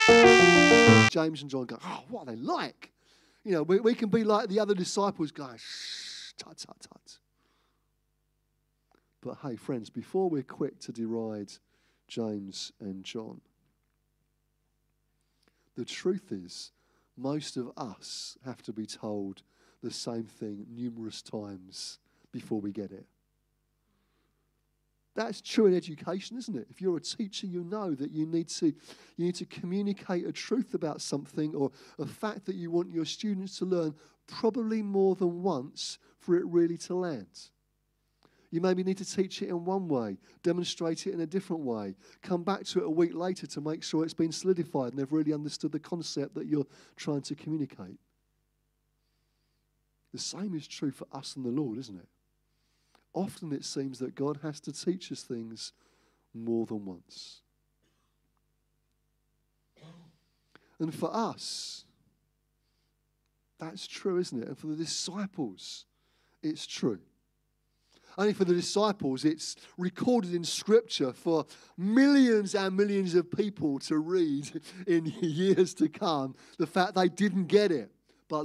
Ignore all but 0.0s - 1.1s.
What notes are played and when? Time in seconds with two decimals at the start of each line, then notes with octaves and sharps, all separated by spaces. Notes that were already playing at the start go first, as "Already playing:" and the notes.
Already playing: A4
0.08 A#3
0.23 F#4 G4
0.39 F3
0.55 D4
0.71 A#3
0.87 A2